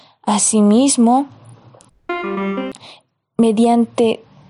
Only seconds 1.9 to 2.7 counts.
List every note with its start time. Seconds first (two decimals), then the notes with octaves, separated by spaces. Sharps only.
2.09 F4
2.23 G3
2.37 G3
2.57 C4